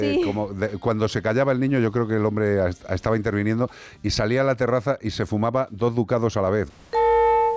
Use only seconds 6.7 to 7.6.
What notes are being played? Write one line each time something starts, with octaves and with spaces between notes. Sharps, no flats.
A#4 A5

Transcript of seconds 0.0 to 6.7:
eh, sí. como de- cuando se callaba el niño, yo creo que el hombre estaba interviniendo y salía a la terraza y se fumaba dos ducados a la vez.